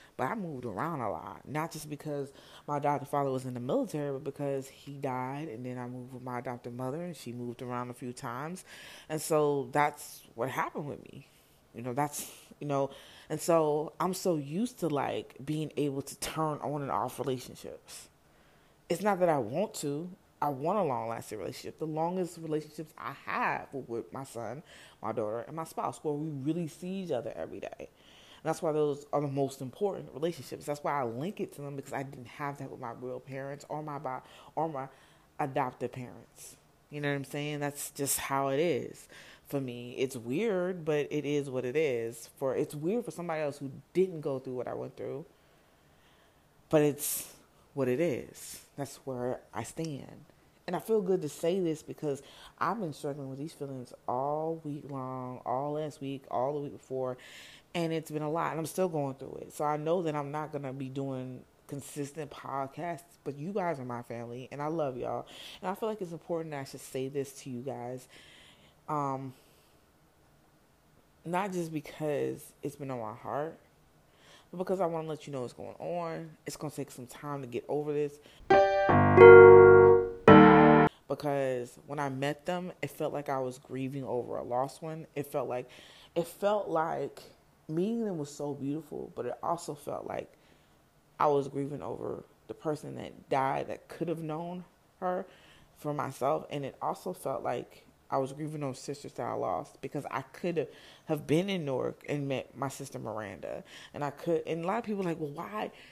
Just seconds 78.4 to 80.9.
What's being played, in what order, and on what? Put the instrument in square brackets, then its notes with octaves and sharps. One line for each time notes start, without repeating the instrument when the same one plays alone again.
[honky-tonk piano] G4 D5
G1
[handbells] F#4 A#4
[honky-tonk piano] D#2 D#3 G3 [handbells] A4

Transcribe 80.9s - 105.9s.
because when i met them it felt like i was grieving over a lost one it felt like it felt like meeting them was so beautiful, but it also felt like I was grieving over the person that died that could have known her for myself. And it also felt like I was grieving those sisters that I lost because I could have been in Newark and met my sister Miranda. And I could, and a lot of people like, well, why,